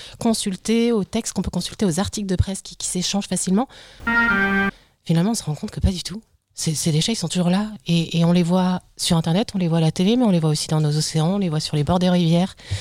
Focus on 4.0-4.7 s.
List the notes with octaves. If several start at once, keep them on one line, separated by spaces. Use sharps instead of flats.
A#3
G3